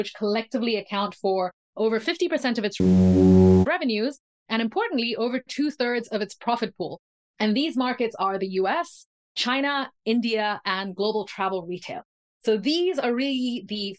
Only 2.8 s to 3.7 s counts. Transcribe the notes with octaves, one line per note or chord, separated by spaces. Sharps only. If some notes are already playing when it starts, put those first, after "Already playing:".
Already playing: F#2
F#2